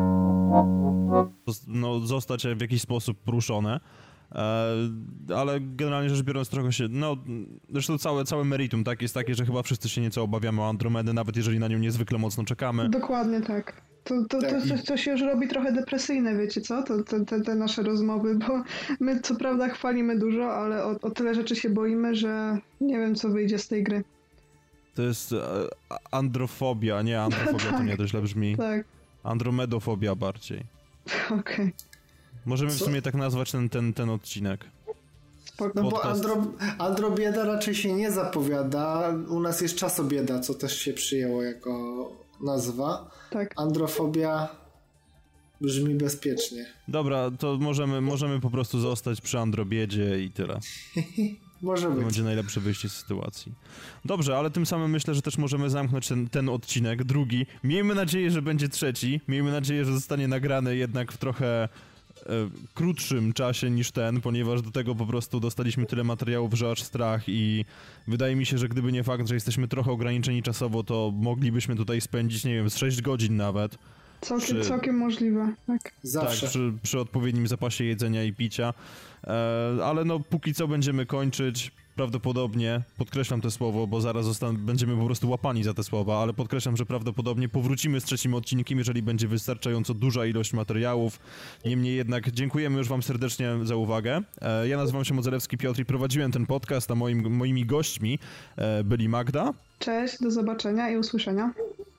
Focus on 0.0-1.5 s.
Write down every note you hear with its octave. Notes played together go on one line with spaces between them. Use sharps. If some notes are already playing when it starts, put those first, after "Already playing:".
Already playing: F#2
G#2
F3 A#3 D#4
C#3
F#3 B3 F#4